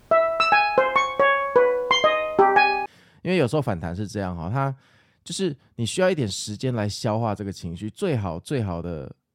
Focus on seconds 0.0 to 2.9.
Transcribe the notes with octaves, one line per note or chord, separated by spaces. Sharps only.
E5
E6
G#5
C5
C#6
C#5
B4
C6
D#5
G4
G#5